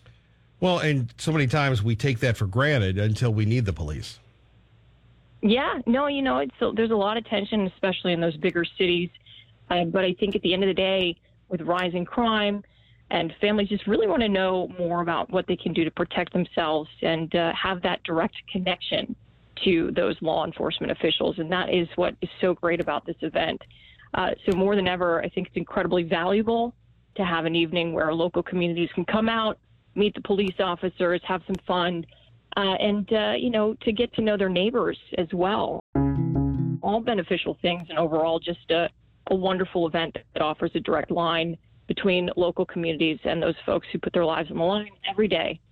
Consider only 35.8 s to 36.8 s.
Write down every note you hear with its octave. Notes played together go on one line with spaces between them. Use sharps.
C#2 C#3
C3 E3
C#2 C#3
C3 E3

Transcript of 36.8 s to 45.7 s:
All beneficial things, and overall, just a, a wonderful event that offers a direct line between local communities and those folks who put their lives on the line every day